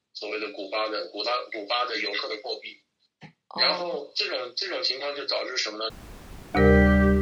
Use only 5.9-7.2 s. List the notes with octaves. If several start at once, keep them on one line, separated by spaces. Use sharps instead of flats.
D2 C3 G3 G4 A#4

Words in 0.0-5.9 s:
所谓的古巴的古巴古巴的游客的货币。然哦，后这种这种情况就导致什么呢？